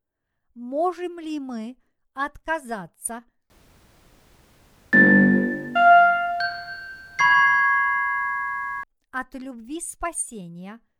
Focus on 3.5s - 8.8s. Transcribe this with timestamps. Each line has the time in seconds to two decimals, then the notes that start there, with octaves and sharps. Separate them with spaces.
4.93 G1 A6
5.75 F5
6.40 G6
7.19 B5 C#6 G#6 C7